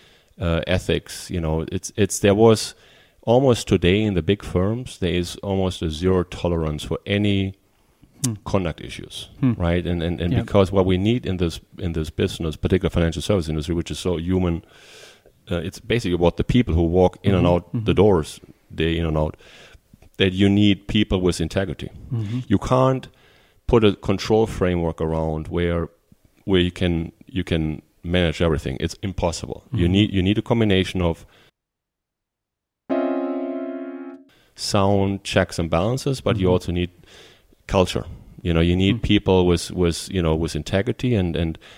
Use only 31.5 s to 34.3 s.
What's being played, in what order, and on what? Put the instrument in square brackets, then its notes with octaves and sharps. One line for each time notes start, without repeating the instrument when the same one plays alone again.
[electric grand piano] C4 C#4 F4 D#5 E5